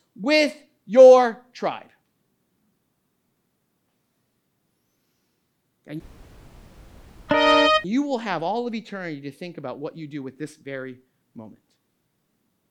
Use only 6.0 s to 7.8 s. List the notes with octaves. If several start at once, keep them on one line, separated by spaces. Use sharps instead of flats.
D4 A#4 D#5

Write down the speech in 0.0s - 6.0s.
with your tribe. And